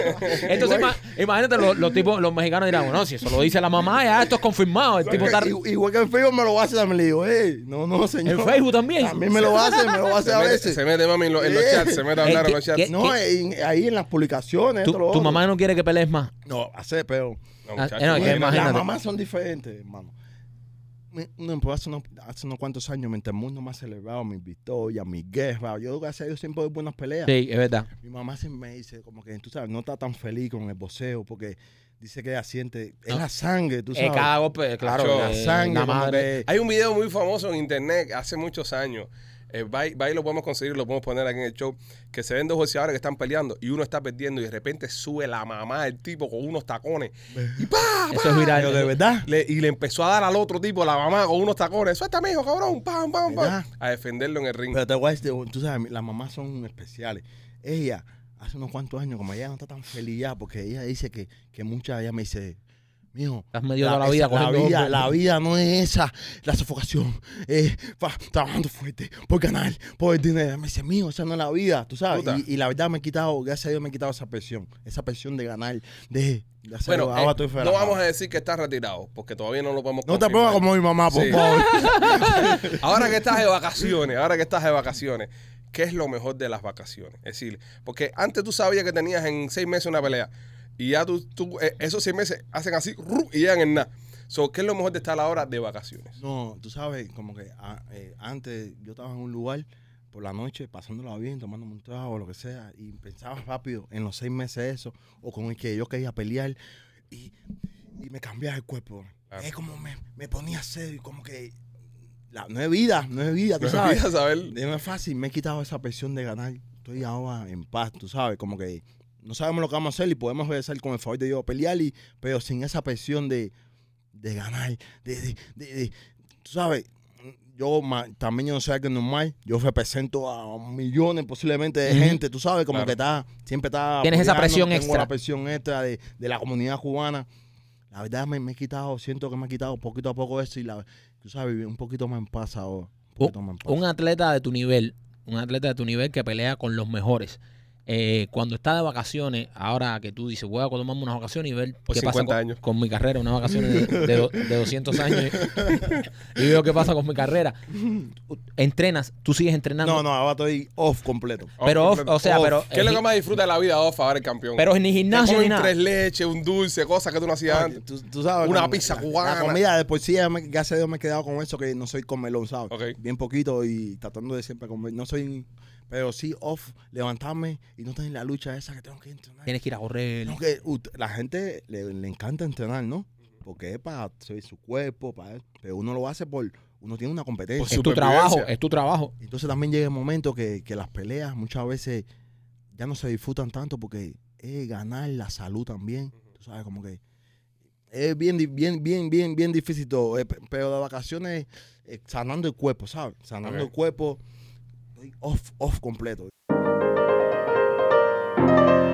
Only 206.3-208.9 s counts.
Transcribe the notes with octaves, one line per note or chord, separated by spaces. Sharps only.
G2 D#3 G#3 C4 A#4 D5
A#4 D5
G#4 C5
A#4 D5
G#4 C5
C5 D#5
C5 D#5
A#4
G#4 C5
C5 D#5
A#4 D5
F2 C3 F3 C4
D#5
D5
C5 D#5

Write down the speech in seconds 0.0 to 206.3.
Entonces, ima- imagínate, los, los tipos, los mexicanos dirán, bueno, si eso lo dice la mamá, ya esto es confirmado. El tipo está... Igual- que en Facebook me lo hace también. Le digo, hey, no, no, señor. ¿En Facebook también? También me lo hace, me lo hace Se a mete, veces. se mete, mami, en, los- en los Eh. chats, se mete a hablar Eh, en los ¿qué- chats. qué- No, en- ahí en las publicaciones. Tu, tu mamá no quiere que más. No, hace, pero. No, Ah, muchacho, no, mira, que imagínate. Las mamás son diferentes, hermano. Me- No, pues hace, unos, hace unos cuantos años, mientras el mundo me ha celebrado mis victorias, mis guerras, yo gracias a Dios siempre doy buenas peleas. Sí, es verdad. Mi mamá siempre me dice, como que tú sabes, no está tan feliz con el boxeo porque dice que ella siente, es la sangre, tú Eh, sabes. cada golpe, claro, Macho, la eh, sangre, la como madre. que- Hay un video muy famoso en internet hace muchos años. Eh, va, y- va y lo podemos conseguir, lo podemos poner aquí en el show. Que se ven dos boxeadores que están peleando y uno está perdiendo y de repente sube la mamá del tipo con unos tacones y ¡pa! Eso es viral. De verdad. Le- y le empezó a dar al otro tipo, la mamá, con unos tacones. Suéltame, hijo, cabrón. Pam, pam, pam. A defenderlo en el ring. Pero te voy a decir, tú sabes, las mamás son especiales. Ella, hace unos cuantos años, como ella no está tan feliz ya, porque ella dice que, que muchas, ella me dice, mijo, Has medido toda la vida esa- cogiendo la vida, golpes". la vida no es esa, la sofocación, fa- trabajando fuerte, por ganar, por el dinero. Me dice, mijo, esa no es la vida, tú sabes. Y, y la verdad me he quitado, gracias a Dios me he quitado esa presión, esa presión de ganar, de, de hacer Bueno, ahora eh, no vamos a decir que está retirado, porque todavía no lo podemos No te pongas como mi mamá, por Sí. favor. Ahora que estás de vacaciones, ahora que estás de vacaciones, ¿qué es lo mejor de las vacaciones? Es decir, porque antes tú sabías que tenías en seis meses una pelea y ya tú, tú, eh, esos seis meses hacen así ¡ru! y llegan en nada. So, ¿Qué es lo mejor de estar ahora de vacaciones? No, tú sabes, como que ah, eh, antes yo estaba en un lugar por la noche, pasándola bien, tomando un trago o lo que sea, y pensaba rápido en los seis meses eso, o con el que yo quería pelear, y, y me cambiaba el cuerpo. Claro. Es como me, me ponía serio, y como que la, no es vida, no es vida, tú Me sabes. olvidas saber. No es fácil, me he quitado esa presión de ganar. Estoy ahora en paz, tú sabes, como que no sabemos lo que vamos a hacer y podemos regresar con el favor de Dios pelear, y, pero sin esa presión de, de ganar, de, de, de- de- tú sabes, yo también yo no soy alguien normal, yo represento a millones posiblemente de gente, tú sabes, como Claro. que está, siempre está... Tienes esa presión tengo extra. la presión extra de, de la comunidad cubana. La verdad me, me he quitado, siento que me he quitado poquito a poco eso y la, tú sabes, un poquito más en paz ahora. Un poquito más en paz. Un atleta de tu nivel, un atleta de tu nivel que pelea con los mejores. Eh, cuando está de vacaciones, ahora que tú dices, voy a tomarme unas vacaciones y ver Por qué pasa 50 con, mi carrera, unas vacaciones de, de do- de 200 años y veo qué pasa con mi carrera. Entrenas, tú sigues entrenando. No, no, ahora estoy off completo. Pero, off, completo. o sea, Off. pero, ¿Qué es lo que más disfruta de la vida off ahora el campeón? pero ni gimnasio ni nada. tres leches, un dulce, cosas que tú no hacías antes. Tú, tú sabes, Una pizza la- cubana. La comida de por sí, ya me- gracias a Dios me he quedado con eso que no soy comelón, ¿sabes? Bien poquito y tratando de siempre comer. No soy, pero sí off, levantarme y no tener la lucha esa que tengo que entrenar. Tienes que ir a correr. No, que ut- la gente le, le encanta entrenar, ¿no? Porque es para hacer su cuerpo, para, pero uno lo hace por, uno tiene una competencia. Por es tu trabajo, es tu trabajo. Entonces también llega el momento que, que las peleas muchas veces ya no se disfrutan tanto porque es ganar la salud también. Tú sabes, como que es bien, bien, bien, bien, bien difícil todo. Eh, pe- Pero de vacaciones, eh, sanando el cuerpo, ¿sabes? Sanando el cuerpo, off, off completo.